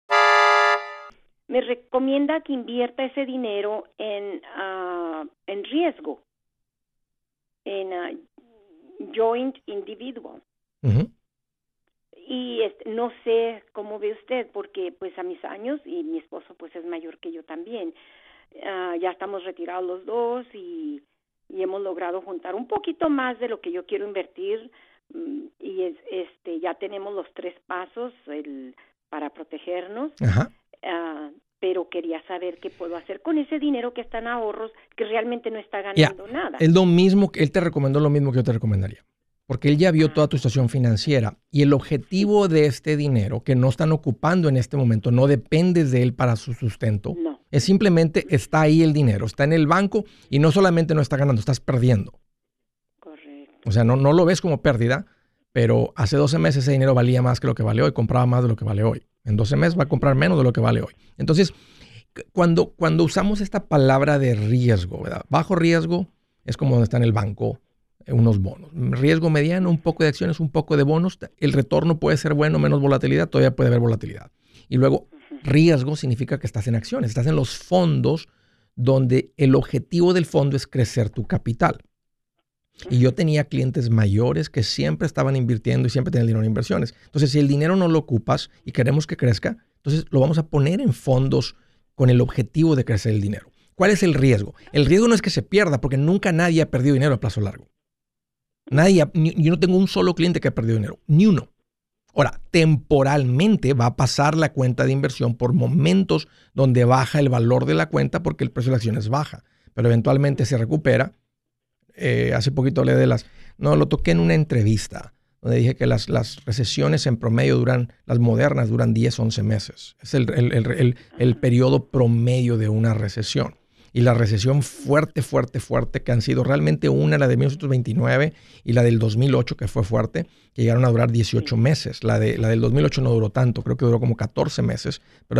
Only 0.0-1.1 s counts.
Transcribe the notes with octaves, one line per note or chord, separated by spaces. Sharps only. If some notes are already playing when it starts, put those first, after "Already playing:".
G#4 D5 F5 A5 B5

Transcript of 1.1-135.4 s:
me recomienda que invierta ese dinero en, uh, en riesgo, en uh, joint individual. Y este, no sé cómo ve usted, porque pues a mis años, y mi esposo pues es mayor que yo también, ya estamos retirados los dos y, y hemos logrado juntar un poquito más de lo que yo quiero invertir Mm, y es, este ya tenemos los tres pasos el, para protegernos. Ah, pero quería saber qué puedo hacer con ese dinero que está en ahorros que realmente no está ganando nada. Es lo mismo, él te recomendó lo mismo que yo te recomendaría. Porque él ya vio toda tu situación financiera y el objetivo de este dinero que no están ocupando en este momento, no dependes de él para su sustento. No. Es simplemente está ahí el dinero, está en el banco y no solamente no está ganando, estás perdiendo. O sea, no, no lo ves como pérdida, pero hace 12 meses ese dinero valía más que lo que vale hoy, compraba más de lo que vale hoy. En 12 meses va a comprar menos de lo que vale hoy. Entonces, cuando, cuando usamos esta palabra de riesgo, ¿verdad? Bajo riesgo es como donde está en el banco unos bonos. Riesgo mediano, un poco de acciones, un poco de bonos. El retorno puede ser bueno, menos volatilidad, todavía puede haber volatilidad. Y luego, riesgo significa que estás en acciones, estás en los fondos donde el objetivo del fondo es crecer tu capital. Y yo tenía clientes mayores que siempre estaban invirtiendo y siempre tenían dinero en inversiones. Entonces, si el dinero no lo ocupas y queremos que crezca, entonces lo vamos a poner en fondos con el objetivo de crecer el dinero. ¿Cuál es el riesgo? El riesgo no es que se pierda, porque nunca nadie ha perdido dinero a plazo largo. Nadie, yo no tengo un solo cliente que ha perdido dinero, ni uno. Ahora, temporalmente va a pasar la cuenta de inversión por momentos donde baja el valor de la cuenta porque el precio de la acción es baja, pero eventualmente se recupera eh, hace poquito hablé de las, no, lo toqué en una entrevista, donde dije que las, las recesiones en promedio duran, las modernas duran 10, 11 meses. Es el, el, el, periodo promedio de una recesión. Y la recesión fuerte, fuerte, fuerte, que han sido realmente una, la de 1929 y la del 2008, que fue fuerte, que llegaron a durar 18 meses. La, de, la del 2008 no duró tanto, creo que duró como 14 meses, pero